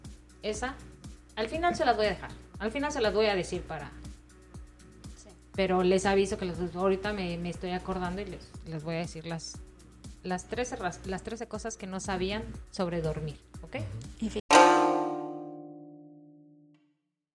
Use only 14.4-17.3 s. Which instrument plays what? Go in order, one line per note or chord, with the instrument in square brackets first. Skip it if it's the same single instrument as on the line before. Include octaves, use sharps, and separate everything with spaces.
[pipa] D3 D#3 F3